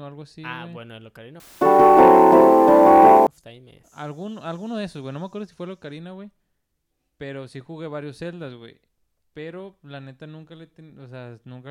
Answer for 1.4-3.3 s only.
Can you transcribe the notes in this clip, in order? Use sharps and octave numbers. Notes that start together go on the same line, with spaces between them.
G3 D4 F#4 A4
F#4 A4
F#3 C4 E4 F#4 A4
A3 C4 E4 G4
G3 D4 G4
F#4
A3 E4 G4